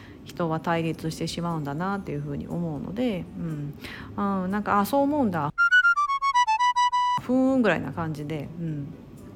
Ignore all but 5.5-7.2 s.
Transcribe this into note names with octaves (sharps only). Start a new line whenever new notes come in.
F6
F#6
F6
D6
C#6
C#6
B5
A5
B5
B5
B5